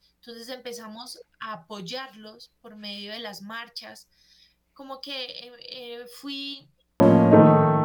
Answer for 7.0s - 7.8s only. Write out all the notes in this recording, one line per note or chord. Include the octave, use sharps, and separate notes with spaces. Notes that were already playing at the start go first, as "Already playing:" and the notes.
Already playing: A2 F3 A#3 C#4 C#5 D#5
D#3 A3 D#4